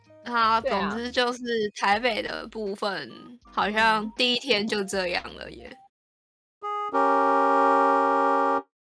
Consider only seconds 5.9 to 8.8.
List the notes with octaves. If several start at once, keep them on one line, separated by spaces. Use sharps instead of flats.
G#4
C#4 G4 A#4